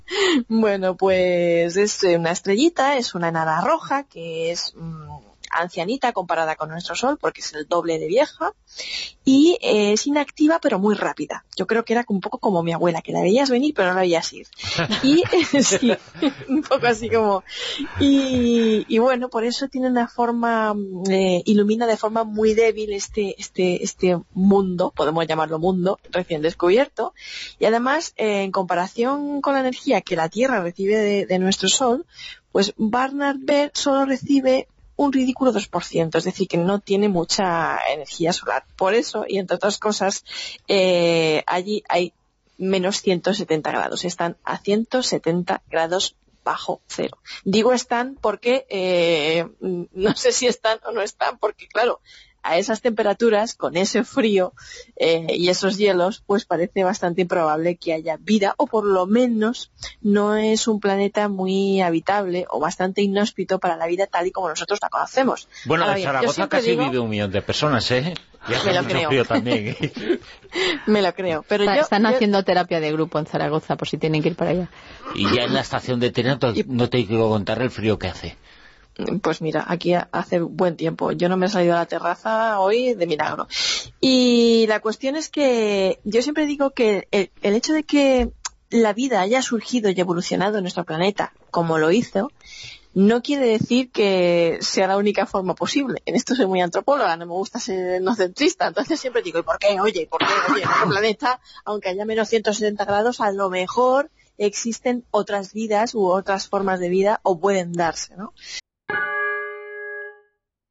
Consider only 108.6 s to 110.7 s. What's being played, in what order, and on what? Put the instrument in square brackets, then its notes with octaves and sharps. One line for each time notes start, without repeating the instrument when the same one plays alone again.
[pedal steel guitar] G#4 D5 F#6